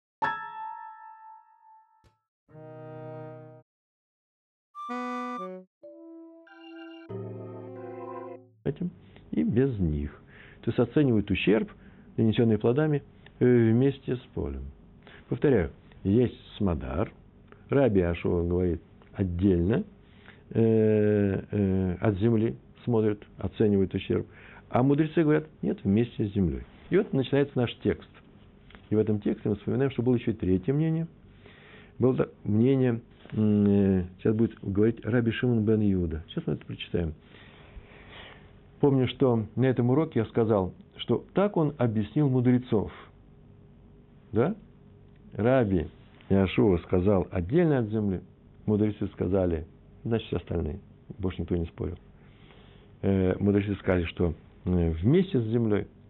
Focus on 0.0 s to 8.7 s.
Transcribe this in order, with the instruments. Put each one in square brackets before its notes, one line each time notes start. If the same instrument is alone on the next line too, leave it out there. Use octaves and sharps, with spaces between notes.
[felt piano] A5 A#5 E6 G#6 A6
[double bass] B2 D#3
[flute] D6
[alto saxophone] B3
F#3
[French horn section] E4 [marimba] D5
[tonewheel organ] G5 F6
[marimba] A2 F#3 G4 [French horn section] C4 F#4 [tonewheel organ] E4 A4 D#5
[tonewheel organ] F4 B4 C5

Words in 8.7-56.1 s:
этим и без них. То есть оценивают ущерб, нанесенный плодами, э, вместе с полем. Повторяю, есть смодар, Раби Ашова говорит отдельно, э, э, от земли смотрят, оценивают ущерб. А мудрецы говорят, нет, вместе с землей. И вот начинается наш текст. И в этом тексте мы вспоминаем, что было еще и третье мнение. Было мнение, э, сейчас будет говорить Раби Шимон бен Иуда. Сейчас мы это прочитаем. Помню, что на этом уроке я сказал, что так он объяснил мудрецов. Да? Раби Яшуа сказал отдельно от земли, мудрецы сказали, значит, все остальные. Больше никто не спорил. Э, мудрецы сказали, что э, вместе с землей,